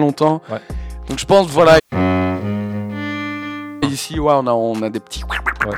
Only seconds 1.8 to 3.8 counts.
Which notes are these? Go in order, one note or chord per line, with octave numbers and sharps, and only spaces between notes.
F#2
G#2
D4